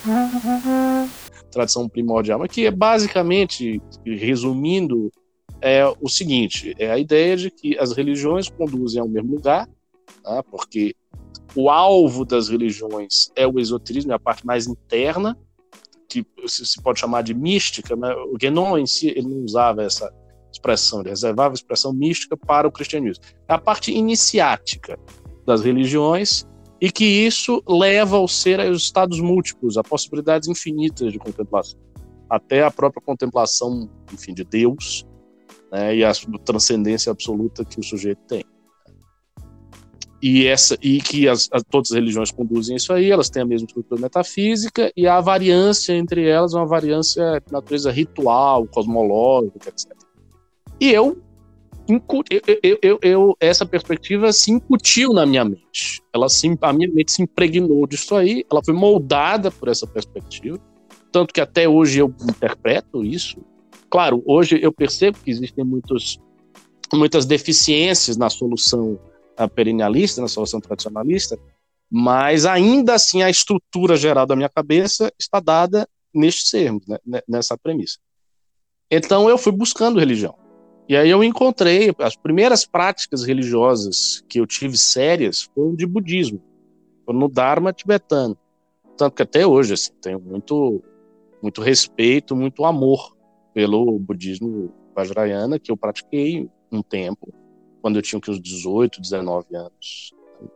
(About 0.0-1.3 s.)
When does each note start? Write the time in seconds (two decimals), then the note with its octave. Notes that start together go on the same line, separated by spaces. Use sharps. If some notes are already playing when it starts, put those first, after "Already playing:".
0.04 A3
0.15 B3
0.31 B3
0.42 A3
0.47 B3
0.63 C4